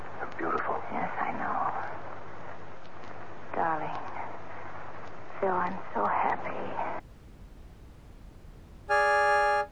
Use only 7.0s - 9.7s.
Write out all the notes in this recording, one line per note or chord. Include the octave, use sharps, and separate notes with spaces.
G#4 D5 G#5 F6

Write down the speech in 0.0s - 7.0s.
beautiful. Yes, I know. Darling, Phil, I'm so happy.